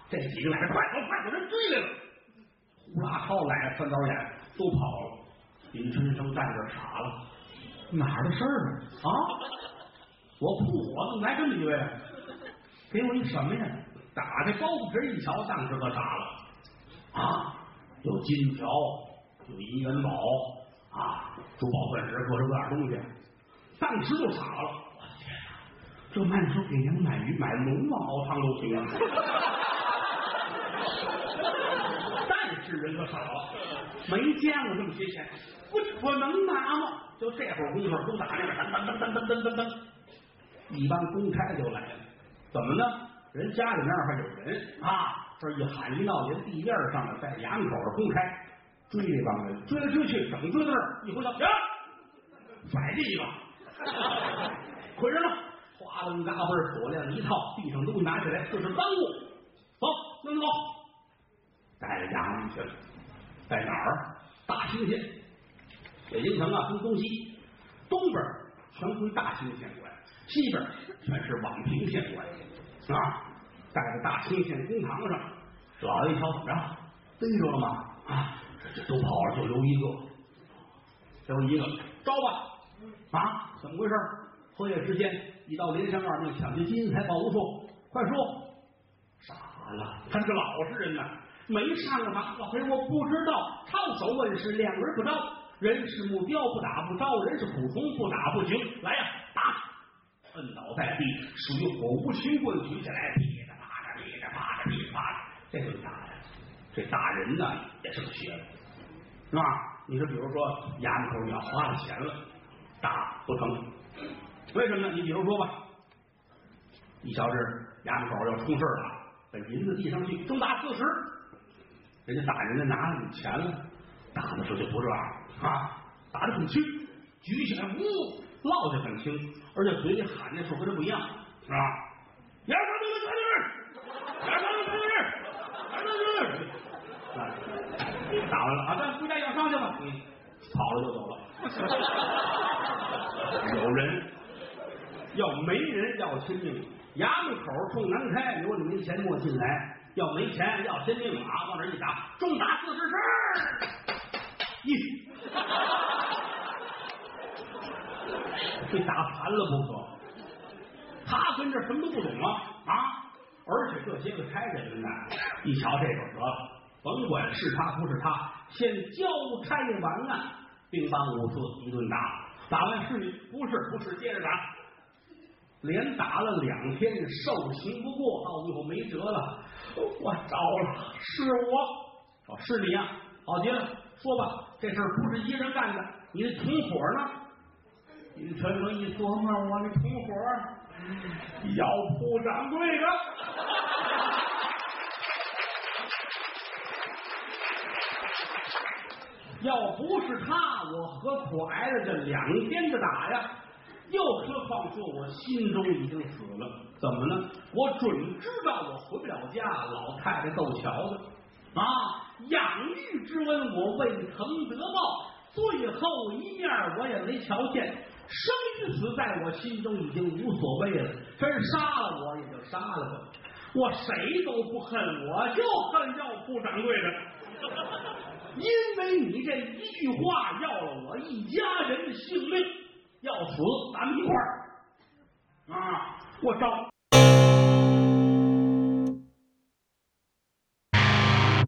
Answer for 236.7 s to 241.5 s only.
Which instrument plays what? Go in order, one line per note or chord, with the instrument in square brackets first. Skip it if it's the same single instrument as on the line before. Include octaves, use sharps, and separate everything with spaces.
[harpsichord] C2 C3 G3 C4 G#5 D6
[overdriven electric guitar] G#2 C3